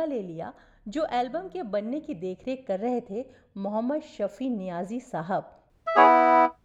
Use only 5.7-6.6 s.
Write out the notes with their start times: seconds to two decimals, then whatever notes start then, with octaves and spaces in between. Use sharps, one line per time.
5.87 E5
5.96 B3 E4 G#4 C#5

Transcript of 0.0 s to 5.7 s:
ले लिया, जो एल्बम के बनने की देखरेख कर रहे थे मोहम्मद शफ़ी नियाजी साहब,